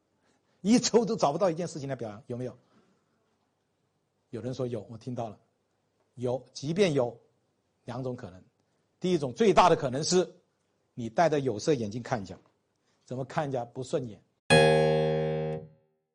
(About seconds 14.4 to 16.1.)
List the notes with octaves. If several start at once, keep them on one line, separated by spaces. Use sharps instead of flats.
D#2 G#5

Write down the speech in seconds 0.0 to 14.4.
一周都找不到一件事情来表扬，有没有？有人说有，我听到了，有。即便有，两种可能。第一种最大的可能是，你戴着有色眼镜看人家，怎么看人家不顺眼，